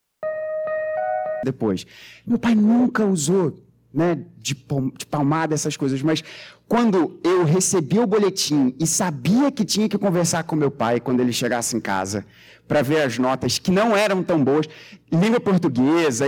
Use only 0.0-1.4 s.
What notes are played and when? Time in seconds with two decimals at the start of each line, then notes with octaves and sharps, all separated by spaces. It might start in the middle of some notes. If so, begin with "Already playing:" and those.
0.23 D#5
0.67 D#5
0.97 F#5
1.26 D#5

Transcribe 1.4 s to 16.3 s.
depois. Meu pai nunca usou, né, de, de palmada essas coisas, mas quando eu recebi o boletim e sabia que tinha que conversar com meu pai quando ele chegasse em casa, para ver as notas que não eram tão boas, língua portuguesa,